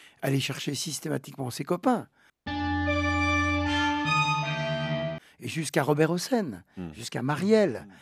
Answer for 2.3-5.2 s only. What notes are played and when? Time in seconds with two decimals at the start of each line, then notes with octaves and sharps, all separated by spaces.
2.47 F2 D4 G#5 A6
2.87 D5 D6
3.64 A3 F4 A5
4.05 D#2 D3 D#3 D#6
4.43 A#3 G4 E5